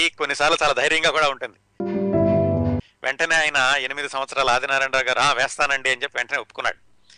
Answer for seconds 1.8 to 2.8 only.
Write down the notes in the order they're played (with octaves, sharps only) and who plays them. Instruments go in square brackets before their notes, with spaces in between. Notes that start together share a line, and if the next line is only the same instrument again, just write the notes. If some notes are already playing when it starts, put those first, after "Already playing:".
Already playing: [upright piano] G3 F4
G3
G1 E4 E5
G1
E2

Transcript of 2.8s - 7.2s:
వెంటనే ఆయన ఎనిమిది సంవత్సరాల ఆదినారాయణరావు గారు వేస్తానండి అని చెప్పి వెంటనే ఒప్పుకున్నాడు.